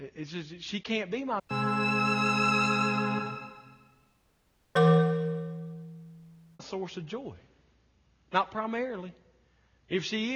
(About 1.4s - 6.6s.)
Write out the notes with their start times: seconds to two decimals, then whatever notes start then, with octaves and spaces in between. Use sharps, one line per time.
1.51 C3 G#3 E6
4.75 E3 A#4 F#5 D6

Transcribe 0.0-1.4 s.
It's just, she can't be my